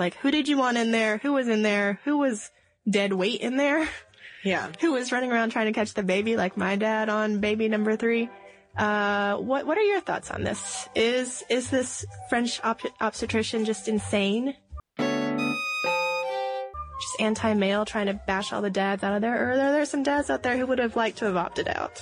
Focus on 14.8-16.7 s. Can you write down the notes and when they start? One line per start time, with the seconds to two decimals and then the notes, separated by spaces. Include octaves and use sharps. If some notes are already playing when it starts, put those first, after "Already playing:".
14.99 D3 A3 B3 C#5
15.39 D#6
15.84 C5 A5
16.25 G4 G5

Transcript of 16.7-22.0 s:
Just anti-male trying to bash all the dads out of there? Or are there some dads out there who would have liked to have opted out?